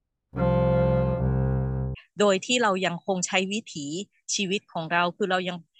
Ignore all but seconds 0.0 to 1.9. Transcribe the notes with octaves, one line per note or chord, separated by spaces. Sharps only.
C2 F3
C2